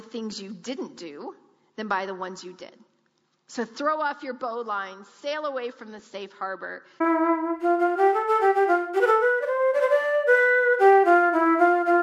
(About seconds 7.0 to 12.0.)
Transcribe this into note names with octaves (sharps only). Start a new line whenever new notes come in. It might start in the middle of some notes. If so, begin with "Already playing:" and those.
Already playing: E4
F4
F4
G4
A4
A4
G4
G4
F4
G4
B4
A4
B4
D5
C5
D5
C5
D5
B4
G4
F4
E4
F4
F4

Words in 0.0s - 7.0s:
things you didn't do than by the ones you did. So throw off your bowline, sail away from the safe harbor,